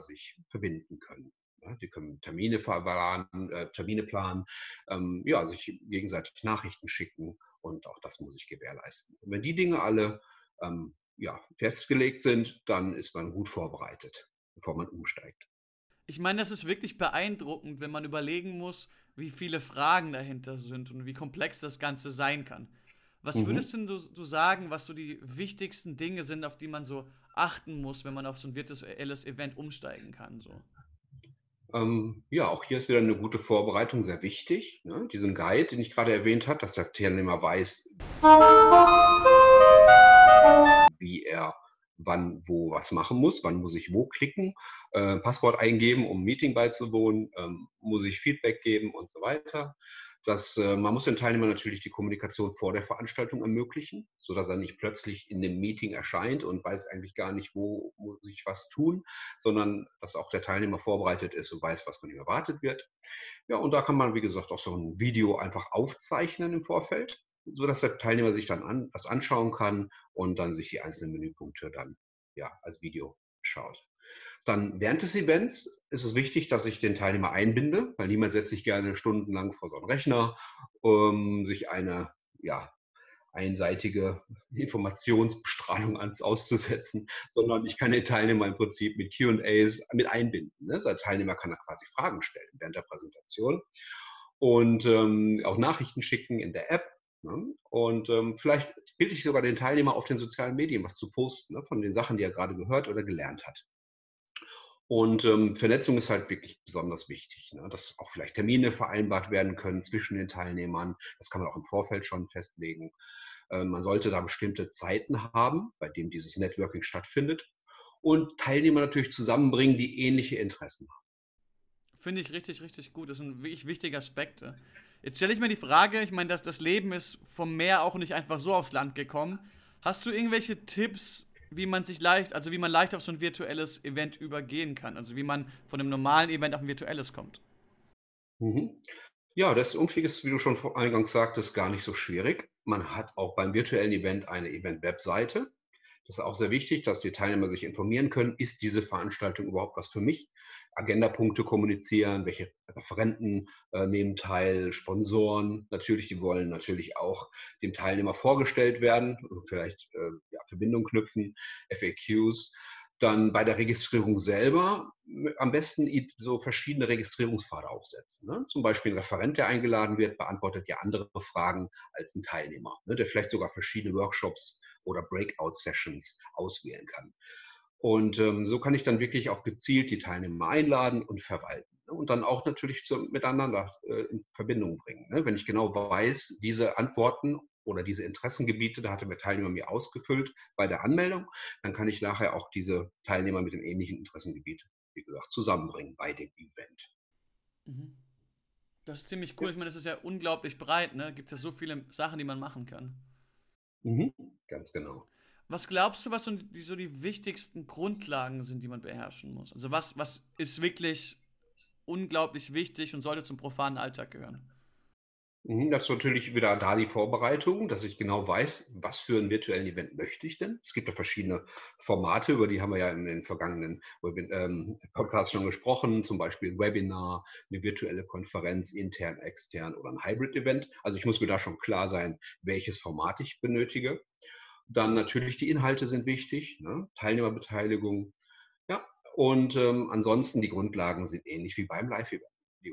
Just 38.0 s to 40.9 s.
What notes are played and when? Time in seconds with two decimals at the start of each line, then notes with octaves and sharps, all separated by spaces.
38.24 D#4
38.40 A4
38.71 F4
38.87 D#6
39.25 C5
39.60 D#5
39.87 F#5
40.27 D#5
40.44 D4
40.65 A5